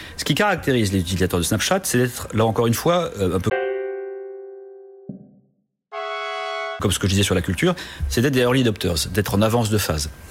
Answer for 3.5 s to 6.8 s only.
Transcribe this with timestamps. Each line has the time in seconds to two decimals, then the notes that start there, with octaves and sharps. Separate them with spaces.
3.51 F#4 G4 C5 F5 F#5
5.94 G#4 E5 F#5 C#6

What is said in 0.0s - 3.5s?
Ce qui caractérise les utilisateurs de Snapchat, c'est d'être, là encore une fois, un peu